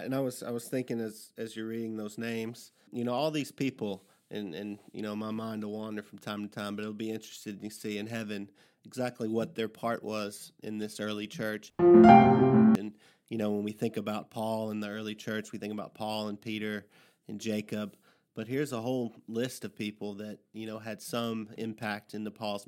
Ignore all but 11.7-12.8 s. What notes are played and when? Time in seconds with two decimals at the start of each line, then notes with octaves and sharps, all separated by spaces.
11.79 F3
11.94 A2
12.04 F5
12.09 C3 G5
12.24 C3
12.39 C3
12.54 A2